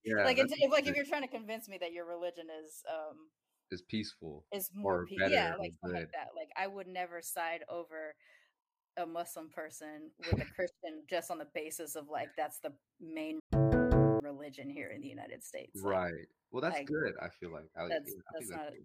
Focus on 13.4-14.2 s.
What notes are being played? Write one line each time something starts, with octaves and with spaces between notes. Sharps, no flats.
A2 C#3
D#3 B3
A2 C#3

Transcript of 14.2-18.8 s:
religion here in the united states Like, Right. Well, that's like, good. I feel like I, that's yeah, I that's not that's good.